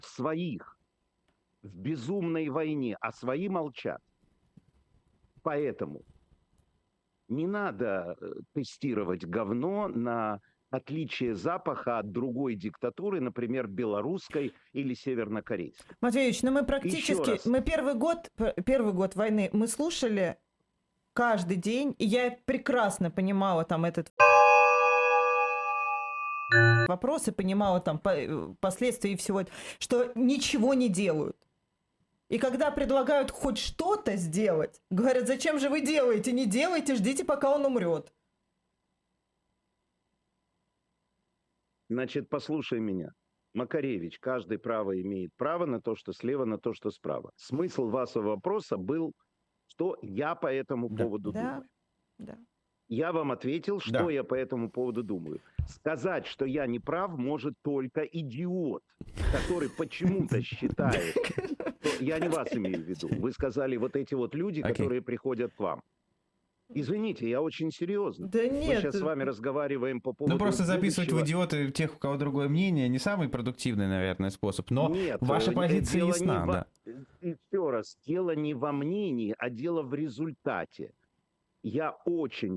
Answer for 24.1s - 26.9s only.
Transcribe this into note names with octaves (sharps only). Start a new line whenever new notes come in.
B4 D5 G#5 C6 D6 G6 D#7 E7
A#2 F#6 G#6 A6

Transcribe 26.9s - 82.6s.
вопрос и понимала там последствия и всего, что ничего не делают. И когда предлагают хоть что-то сделать, говорят, зачем же вы делаете? Не делайте, ждите, пока он умрет. Значит, послушай меня. Макаревич, каждый право имеет право на то, что слева, на то, что справа. Смысл вашего вопроса был, что я по этому да. поводу да. думаю. Да. Я вам ответил, что да. я по этому поводу думаю. Сказать, что я не прав, может только идиот, который почему-то считает. Я не вас имею в виду. Вы сказали вот эти вот люди, которые приходят к вам. Извините, я очень серьезно. Да нет. Мы сейчас с вами разговариваем по поводу... Ну, просто записывать будущего. в идиоты тех, у кого другое мнение, не самый продуктивный, наверное, способ, но нет, ваша позиция ясна, да. Во... Еще раз, дело не во мнении, а дело в результате. Я очень